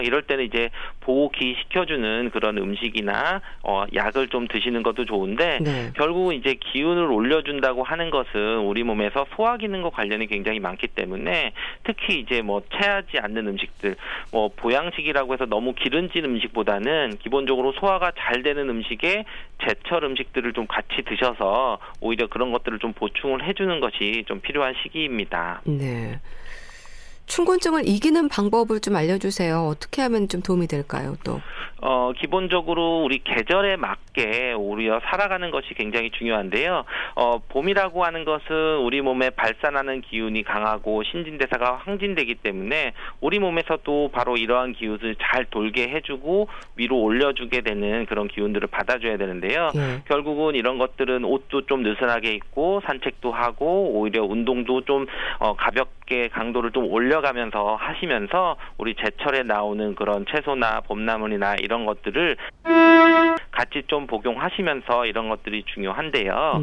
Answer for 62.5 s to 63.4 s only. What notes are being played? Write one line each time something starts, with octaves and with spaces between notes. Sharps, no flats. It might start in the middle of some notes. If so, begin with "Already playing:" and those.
E4